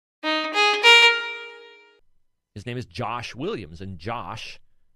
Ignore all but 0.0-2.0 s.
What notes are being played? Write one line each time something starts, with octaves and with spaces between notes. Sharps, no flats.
D#4
G#4
A#4